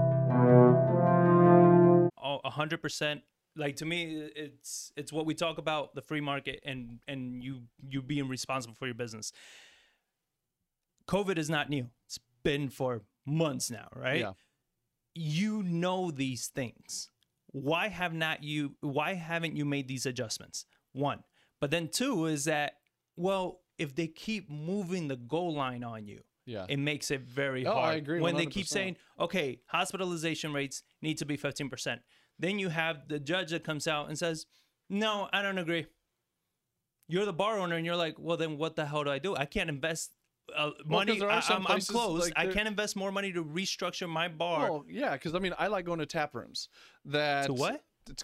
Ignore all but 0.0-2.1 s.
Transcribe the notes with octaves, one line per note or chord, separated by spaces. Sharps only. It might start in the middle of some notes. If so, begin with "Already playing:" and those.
Already playing: C3 E3
G3
B2 C4
C3
E3
F3 A3
C4
D#4
A3
A3
C4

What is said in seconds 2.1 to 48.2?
a hundred percent like to me it's it's what we talk about the free market and and you you being responsible for your business covid is not new it's been for months now right Yeah. You know these things. Why have not you why haven't you made these adjustments? One. But then two is that well if they keep moving the goal line on you Yeah. it makes it very Oh, I hard. agree when they keep saying okay hospitalization rates need to be 15% then you have the judge that comes out and says no i don't agree. You're the bar owner and you're like well then what the hell do i do? I can't invest uh, money. there are I, am closed. like, I can't invest more money to restructure my bar. Well, yeah, because I mean, I like going to tap rooms. That To what? It's